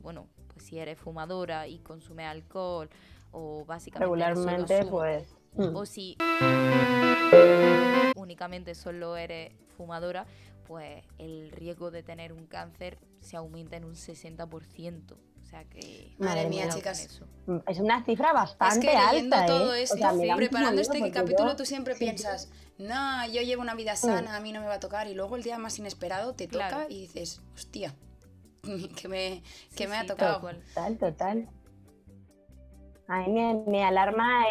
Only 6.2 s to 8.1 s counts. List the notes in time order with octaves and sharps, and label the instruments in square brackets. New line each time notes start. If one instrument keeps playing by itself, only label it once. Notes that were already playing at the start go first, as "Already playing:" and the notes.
Already playing: [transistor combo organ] E4
C3
B3
E4
[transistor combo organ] F3 [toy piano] C5
[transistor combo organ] B3
C4